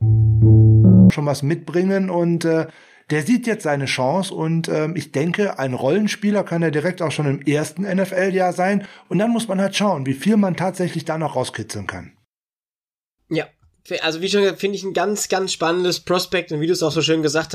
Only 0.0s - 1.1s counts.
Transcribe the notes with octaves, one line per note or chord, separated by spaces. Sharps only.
A2
A2
F#3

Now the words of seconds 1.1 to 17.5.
schon was mitbringen und äh, der sieht jetzt seine Chance und ähm, ich denke, ein Rollenspieler kann er direkt auch schon im ersten NFL-Jahr sein und dann muss man halt schauen, wie viel man tatsächlich da noch rauskitzeln kann. Ja, also wie schon finde ich ein ganz, ganz spannendes Prospekt und wie du es auch so schön gesagt